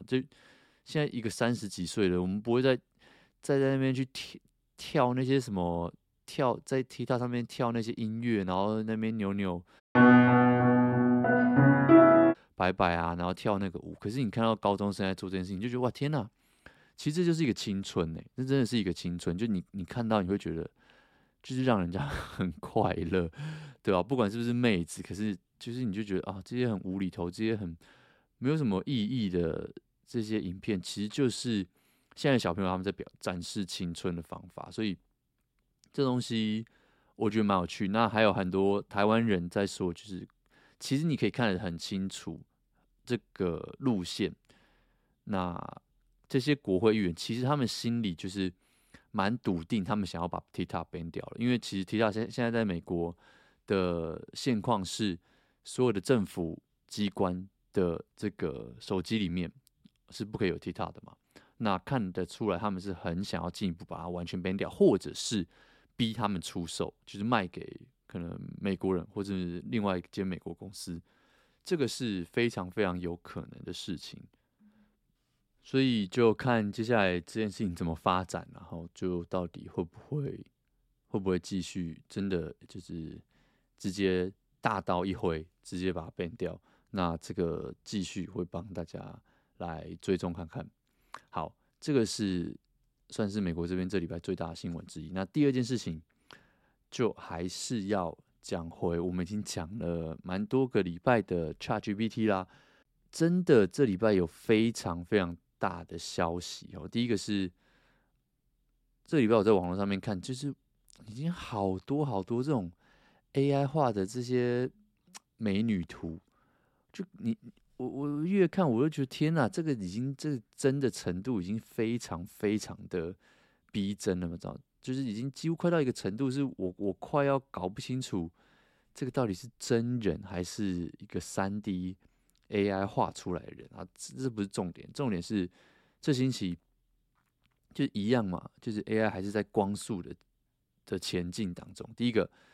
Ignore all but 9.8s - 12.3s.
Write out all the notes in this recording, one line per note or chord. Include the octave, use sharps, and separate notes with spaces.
B2
B2
B2
B2
B3
C#3
E4